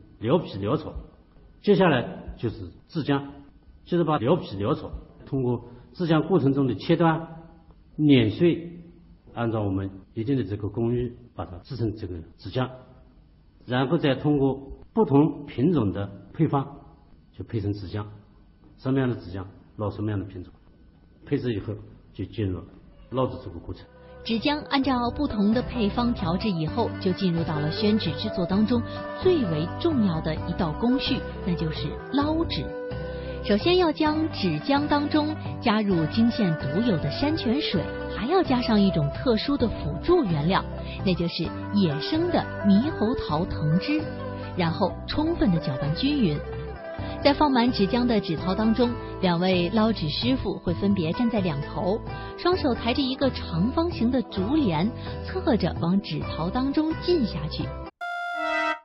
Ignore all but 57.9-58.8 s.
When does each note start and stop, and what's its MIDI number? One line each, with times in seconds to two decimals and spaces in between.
58.01 58.73 77
58.36 58.72 63
58.36 58.72 76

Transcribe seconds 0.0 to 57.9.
潦皮潦草，接下来就是制浆，就是把潦皮潦草通过制浆过程中的切断、碾碎，按照我们一定的这个工艺把它制成这个纸浆，然后再通过不同品种的配方。就配成纸浆，什么样的纸浆捞什么样的品种，配置以后就进入捞制这个过程。纸浆按照不同的配方调制以后，就进入到了宣纸制作当中最为重要的一道工序，那就是捞纸。首先要将纸浆当中加入泾县独有的山泉水，还要加上一种特殊的辅助原料，那就是野生的猕猴桃藤汁，然后充分的搅拌均匀。在放满纸浆的纸槽当中，两位捞纸师傅会分别站在两头，双手抬着一个长方形的竹帘，侧着往纸槽当中浸下去，